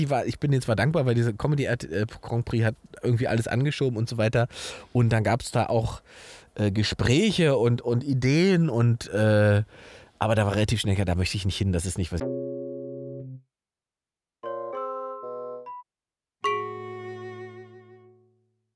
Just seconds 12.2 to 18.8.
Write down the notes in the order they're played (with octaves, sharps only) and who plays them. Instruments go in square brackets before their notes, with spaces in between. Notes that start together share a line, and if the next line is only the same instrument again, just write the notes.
[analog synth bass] C3 [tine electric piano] F4 G#4 C#5
[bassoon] A#2 [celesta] C#5 C6
[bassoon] C4 [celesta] G#4 C6 E6
[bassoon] B2
[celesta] B5
[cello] A2 F#4 [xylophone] G#4 B6 D7 [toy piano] C#6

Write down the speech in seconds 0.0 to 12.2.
Die war, ich bin jetzt zwar dankbar, weil diese Comedy äh, Grand Prix hat irgendwie alles angeschoben und so weiter. Und dann gab es da auch äh, Gespräche und, und Ideen und äh, aber da war relativ schnell klar, da möchte ich nicht hin, das ist nicht, was